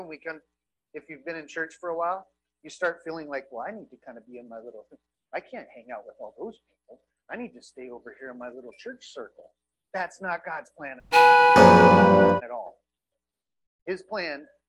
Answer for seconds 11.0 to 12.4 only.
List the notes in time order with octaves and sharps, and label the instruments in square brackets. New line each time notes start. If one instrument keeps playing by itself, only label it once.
[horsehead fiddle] B4 [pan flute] G#5
[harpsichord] F#2 A#2 F3 [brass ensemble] C4 F4 G#4
[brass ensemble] G2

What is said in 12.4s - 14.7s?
at all. His plan